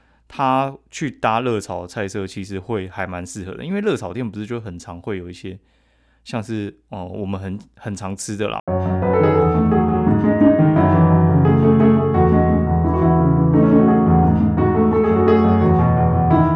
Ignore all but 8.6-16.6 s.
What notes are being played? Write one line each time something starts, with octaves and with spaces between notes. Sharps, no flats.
F#2 C#5
F#2
F#2 B4
A4
D#3 G#4
E2 A4
A3
F#3 G#4
F#3
G#2
G#3
G#3 D#4
D#3
F#2 E4
E3
F#2
C#3
A3 G#4
A3
A3 G#4
A3
E2 F#4
G#3
G#3
E2
E3 E4
F#4
E2 E4
C#3
E3
A3 D#4
C#4
A3 D#4
F#4
F#3 G#4
E2
G#2
G#2
G#2 F#4
A3
A3 A4
G#4
F#2
F#4
A3 G#4
F#2
E2 F#4
B2
E2
E2
D#3 E4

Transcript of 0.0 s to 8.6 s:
他去搭热炒菜色，其实会还蛮适合的。因为热炒店不是就很常会有一些像是哦，我们很很常吃的啦。